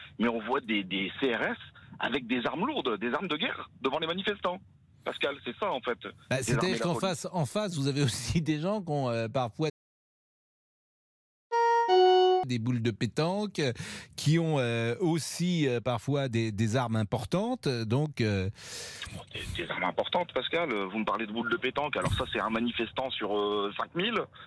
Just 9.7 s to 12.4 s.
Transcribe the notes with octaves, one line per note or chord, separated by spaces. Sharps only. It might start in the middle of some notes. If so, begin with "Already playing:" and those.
A#4
F#4 F#5